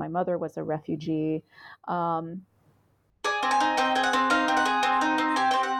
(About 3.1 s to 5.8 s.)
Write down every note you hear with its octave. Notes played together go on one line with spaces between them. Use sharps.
G#4 D5
C4
G#5
D#4
C4 G5
G#4 G5
F#5
C4
D#4 F5
C4
F#5
G#4
C4
D#4
C4
G4 G#5
C4 G5
F#5